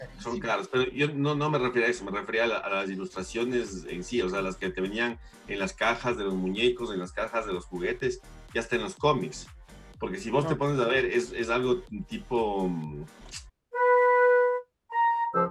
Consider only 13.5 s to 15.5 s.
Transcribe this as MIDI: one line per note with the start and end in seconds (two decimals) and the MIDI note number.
13.75 14.57 71
14.92 15.25 82
15.34 15.44 37
15.34 15.44 53
15.34 15.44 72
15.34 15.44 88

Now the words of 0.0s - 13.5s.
son, caras, pero yo no, no, me refería a eso, me refería a, las ilustraciones en sí, o sea, las que te venían en las cajas de los muñecos, en las cajas de los juguetes y hasta en los cómics. Porque si vos te pones a ver, es, es algo tipo...